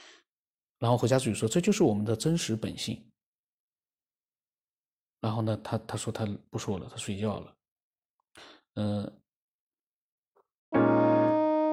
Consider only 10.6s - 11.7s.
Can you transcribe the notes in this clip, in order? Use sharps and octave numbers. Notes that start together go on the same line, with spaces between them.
A#2 G#3 C#4 D#4 F4